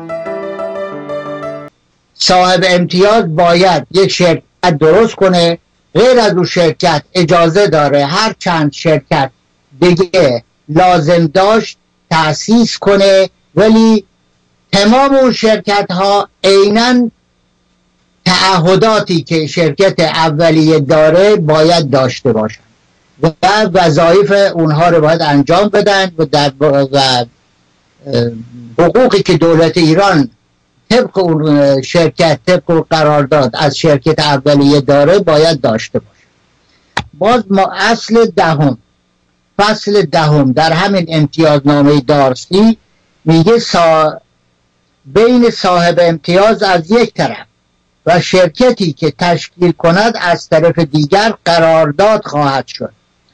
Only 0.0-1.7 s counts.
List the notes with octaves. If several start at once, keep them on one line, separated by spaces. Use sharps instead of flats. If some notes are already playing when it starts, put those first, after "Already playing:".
Already playing: E3
E5
G3 E5
D5
G3 E5
D5
D3
D5
D3 D5
E5